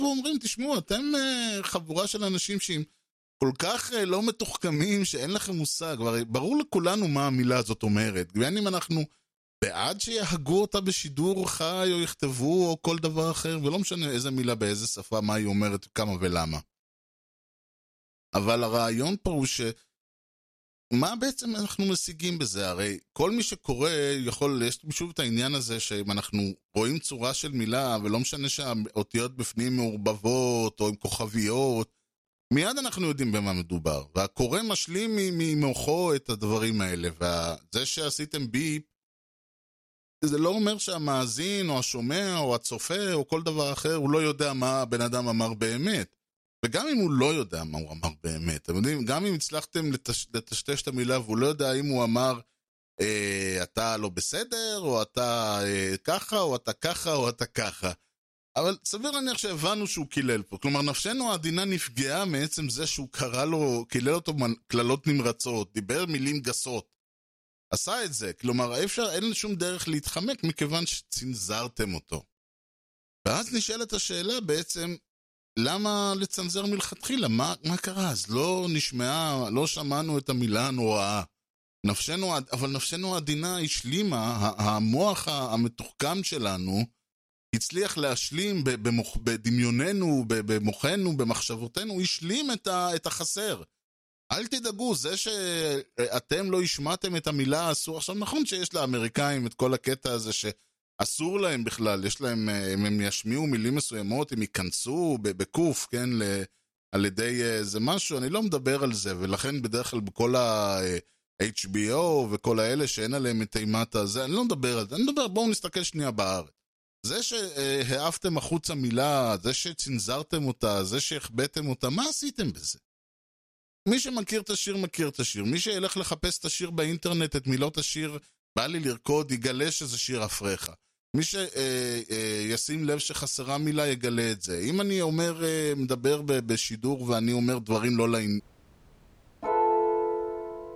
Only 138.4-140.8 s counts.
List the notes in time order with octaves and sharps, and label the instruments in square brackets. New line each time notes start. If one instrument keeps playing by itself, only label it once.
[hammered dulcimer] F4 A4 B4 E5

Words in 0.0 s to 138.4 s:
ואומרים, תשמעו, אתם uh, חבורה של אנשים שהם כל כך uh, לא מתוחכמים, שאין לכם מושג, הרי ברור לכולנו מה המילה הזאת אומרת. בין אם אנחנו בעד שיהגו אותה בשידור חי, או יכתבו, או כל דבר אחר, ולא משנה איזה מילה, באיזה שפה, מה היא אומרת, כמה ולמה. אבל הרעיון פה הוא ש... מה בעצם אנחנו משיגים בזה? הרי כל מי שקורא יכול, יש שוב את העניין הזה שאם אנחנו רואים צורה של מילה, ולא משנה שהאותיות בפנים מעורבבות או עם כוכביות, מיד אנחנו יודעים במה מדובר. והקורא משלים ממוחו את הדברים האלה, וזה שעשיתם ביפ, זה לא אומר שהמאזין או השומע או הצופה או כל דבר אחר, הוא לא יודע מה הבן אדם אמר באמת. וגם אם הוא לא יודע מה הוא אמר באמת, אתם יודעים, גם אם הצלחתם לטש, לטשטש את המילה והוא לא יודע אם הוא אמר אה, אתה לא בסדר, או אתה אה, ככה, או אתה ככה, או אתה ככה. אבל סביר להניח שהבנו שהוא קילל פה. כלומר, נפשנו העדינה נפגעה מעצם זה שהוא קרא לו, קילל אותו קללות נמרצות, דיבר מילים גסות. עשה את זה. כלומר, אפשר, אין שום דרך להתחמק מכיוון שצנזרתם אותו. ואז נשאלת השאלה בעצם, למה לצנזר מלכתחילה? מה, מה קרה? אז לא נשמעה, לא שמענו את המילה הנוראה. נפשנו, אבל נפשנו העדינה השלימה, המוח המתוחכם שלנו הצליח להשלים במוח, בדמיוננו, במוחנו, במחשבותינו, השלים את, את החסר. אל תדאגו, זה שאתם לא השמעתם את המילה אסור, עכשיו נכון שיש לאמריקאים את כל הקטע הזה ש... אסור להם בכלל, יש להם, אה, אם הם ישמיעו מילים מסוימות, הם ייכנסו בקוף, כן, ל, על ידי איזה משהו, אני לא מדבר על זה, ולכן בדרך כלל בכל ה-HBO וכל האלה שאין עליהם את אימת הזה, אני לא מדבר על זה, אני מדבר, בואו נסתכל שנייה בארץ. זה שהעפתם החוצה מילה, זה שצנזרתם אותה, זה שהחבאתם אותה, מה עשיתם בזה? מי שמכיר את השיר מכיר את השיר, מי שילך לחפש את השיר באינטרנט, את מילות השיר, בא לי לרקוד, יגלה שזה שיר אפריך. מי שישים אה, אה, לב שחסרה מילה יגלה את זה. אם אני אומר, אה, מדבר בשידור ואני אומר דברים לא,